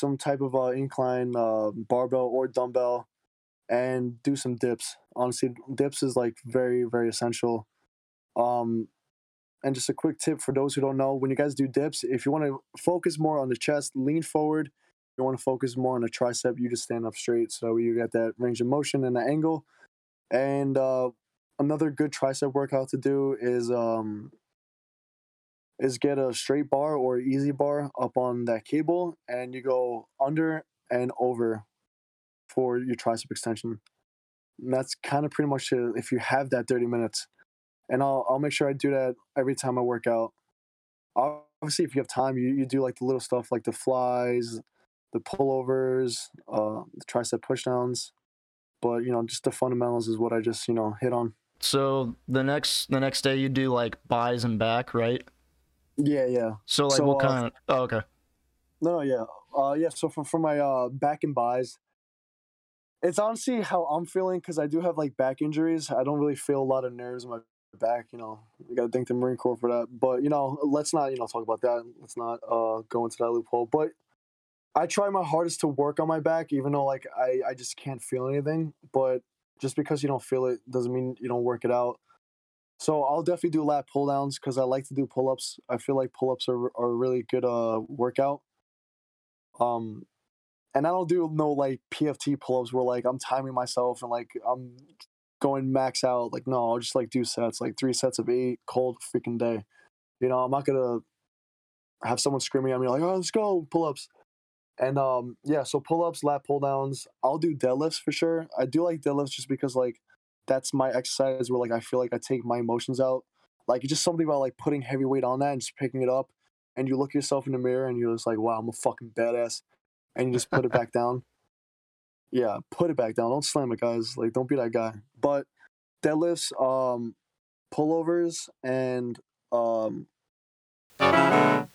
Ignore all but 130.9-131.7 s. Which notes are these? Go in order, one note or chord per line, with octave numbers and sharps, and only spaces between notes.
F#2 C#3 F#3 C#5 D5
C#3 F3 C#4 E4
B2 D3 F#3 G#3 A3 B3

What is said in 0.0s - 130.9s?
some type of uh, incline uh, barbell or dumbbell and do some dips. Honestly dips is like very very essential. Um and just a quick tip for those who don't know when you guys do dips if you want to focus more on the chest lean forward. You want to focus more on the tricep you just stand up straight so you get that range of motion and the angle. And uh another good tricep workout to do is um is get a straight bar or EZ bar up on that cable and you go under and over for your tricep extension. And that's kind of pretty much it if you have that 30 minutes. And I'll I'll make sure I do that every time I work out. Obviously, if you have time, you, you do like the little stuff like the flies, the pullovers, uh, the tricep pushdowns. But you know, just the fundamentals is what I just you know hit on. So the next the next day you do like buys and back, right? Yeah, yeah. So like So, what uh, kind of oh, okay. No, yeah, uh, yeah. So for for my uh back and buys, it's honestly how I'm feeling because I do have like back injuries. I don't really feel a lot of nerves in my back. You know, you got to thank the Marine Corps for that. But you know, let's not you know talk about that. Let's not uh go into that loophole. But I try my hardest to work on my back, even though like I I just can't feel anything. But just because you don't feel it doesn't mean you don't work it out. So I'll definitely do lat pull downs because I like to do pull ups. I feel like pull ups are are a really good uh workout. Um, and I don't do no like PFT pull ups where like I'm timing myself and like I'm going max out. Like no, I'll just like do sets, like three sets of eight, cold freaking day. You know, I'm not gonna have someone screaming at me like, "Oh, let's go pull ups." And um, yeah, so pull ups, lat pull downs. I'll do deadlifts for sure. I do like deadlifts just because like that's my exercise where like I feel like I take my emotions out. Like it's just something about like putting heavy weight on that and just picking it up, and you look yourself in the mirror and you're just like, "Wow, I'm a fucking badass," and you just put it back down. Yeah, put it back down. Don't slam it, guys. Like, don't be that guy. But deadlifts, um, pullovers, and um,